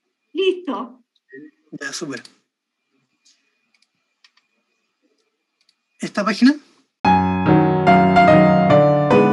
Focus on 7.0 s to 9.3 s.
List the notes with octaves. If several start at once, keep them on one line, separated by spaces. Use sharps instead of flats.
F#2 G#5
D#3 F#3
F#2 F5
F5
D#3 D#5
F#3
D3 D5
G#3 B3 B4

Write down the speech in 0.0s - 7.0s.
Listo. Ya, súper. Esta página,